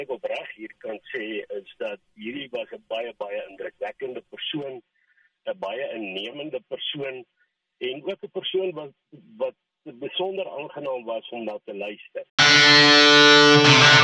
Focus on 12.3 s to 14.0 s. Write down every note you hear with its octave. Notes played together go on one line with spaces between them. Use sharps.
D3
C3
D3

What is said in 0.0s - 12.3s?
ek opreg hier kan sê is dat hierdie was 'n baie baie indrukwekkende persoon 'n baie innemende persoon en ook 'n persoon wat wat besonder aangenaam was om na te luister.